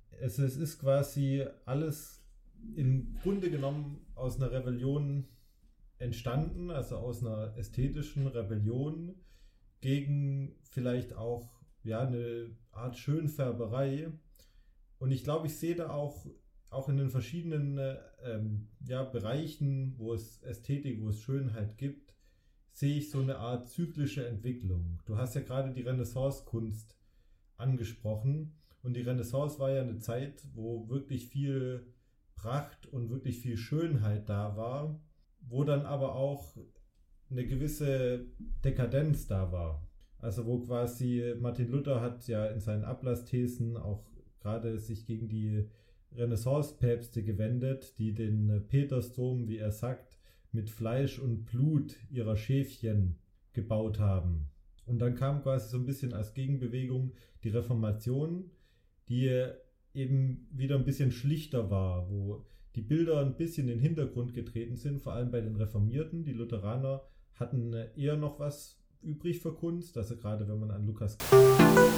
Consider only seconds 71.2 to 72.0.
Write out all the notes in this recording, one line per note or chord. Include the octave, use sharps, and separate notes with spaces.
C3 G4
E3 A3 D4 F4
B4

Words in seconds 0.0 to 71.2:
Es, es ist quasi alles im Grunde genommen aus einer Rebellion entstanden, also aus einer ästhetischen Rebellion gegen vielleicht auch ja eine Art Schönfärberei. Und ich glaube, ich sehe da auch auch in den verschiedenen ähm, ja, Bereichen, wo es Ästhetik, wo es Schönheit gibt, sehe ich so eine Art zyklische Entwicklung. Du hast ja gerade die Renaissance-Kunst angesprochen. Und die Renaissance war ja eine Zeit, wo wirklich viel Pracht und wirklich viel Schönheit da war, wo dann aber auch eine gewisse Dekadenz da war. Also wo quasi Martin Luther hat ja in seinen Ablassthesen auch gerade sich gegen die Renaissance-Päpste gewendet, die den Petersdom, wie er sagt, mit Fleisch und Blut ihrer Schäfchen gebaut haben. Und dann kam quasi so ein bisschen als Gegenbewegung die Reformation, die eben wieder ein bisschen schlichter war, wo die Bilder ein bisschen in den Hintergrund getreten sind, vor allem bei den Reformierten. Die Lutheraner hatten eher noch was übrig für Kunst, also gerade wenn man an Lukas